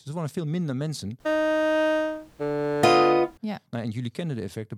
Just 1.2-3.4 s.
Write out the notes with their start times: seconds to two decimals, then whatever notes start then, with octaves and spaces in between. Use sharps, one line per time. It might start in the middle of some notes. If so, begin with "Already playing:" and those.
1.26 D#4
2.40 D3
2.83 B3 F4 D#5